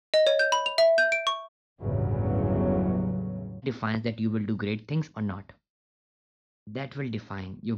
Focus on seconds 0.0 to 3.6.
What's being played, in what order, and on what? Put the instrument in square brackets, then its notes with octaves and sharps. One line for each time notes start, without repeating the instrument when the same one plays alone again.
[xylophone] D#5
C#5
G6
B5
F7
E5
G6
D7
C#6
[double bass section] G1 E2 A2 C#3 F#3